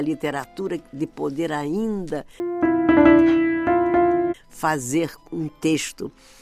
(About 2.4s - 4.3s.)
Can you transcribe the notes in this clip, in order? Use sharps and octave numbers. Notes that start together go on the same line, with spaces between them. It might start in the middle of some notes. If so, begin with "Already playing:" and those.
Already playing: F4
E4
E4
D4
E4
F4
F4